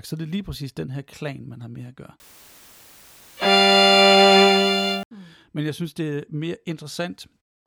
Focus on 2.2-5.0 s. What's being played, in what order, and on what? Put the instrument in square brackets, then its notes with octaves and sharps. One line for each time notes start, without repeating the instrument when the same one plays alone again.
[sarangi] G3 [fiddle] D5 F5